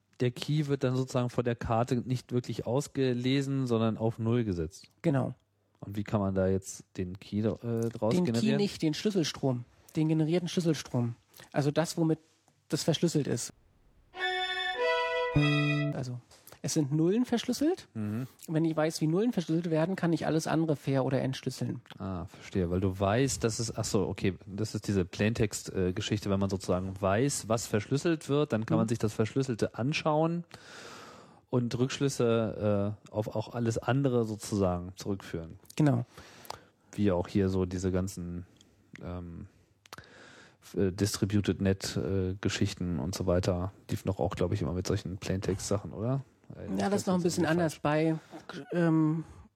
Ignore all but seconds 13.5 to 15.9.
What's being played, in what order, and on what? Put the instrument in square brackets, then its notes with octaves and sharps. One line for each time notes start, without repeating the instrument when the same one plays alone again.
[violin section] F#4 A6
B4 E5
[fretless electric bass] D3 [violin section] E5 D#6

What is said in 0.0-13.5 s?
der Key wird dann sozusagen vor der Karte nicht wirklich ausgelesen, sondern auf Null gesetzt. Genau. Und wie kann man da jetzt den Key äh, draus den generieren? Den Key nicht, den Schlüsselstrom. Den generierten Schlüsselstrom. Also das, womit das verschlüsselt ist.